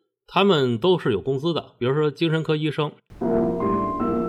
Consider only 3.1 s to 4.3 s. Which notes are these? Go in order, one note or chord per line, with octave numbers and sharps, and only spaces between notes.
C2 A#2 F3 A#3 E4
A2 G3 D4 C6
A#1 A#2 F3 A#3 E4 E6